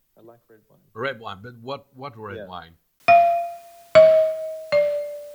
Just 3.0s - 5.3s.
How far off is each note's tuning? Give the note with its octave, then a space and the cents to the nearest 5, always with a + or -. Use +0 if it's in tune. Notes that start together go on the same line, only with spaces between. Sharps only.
F5 -25
D#5 +35
D5 -5